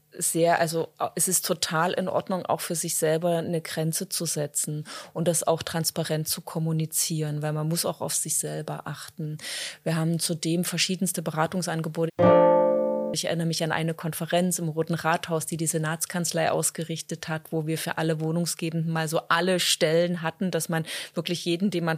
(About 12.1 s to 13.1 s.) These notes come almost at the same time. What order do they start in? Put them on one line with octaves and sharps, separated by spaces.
F3 D4 A3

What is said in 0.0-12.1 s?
sehr, also es ist total in Ordnung, auch für sich selber eine Grenze zu setzen und das auch transparent zu kommunizieren, weil man muss auch auf sich selber achten. Wir haben zudem verschiedenste Beratungsangebote.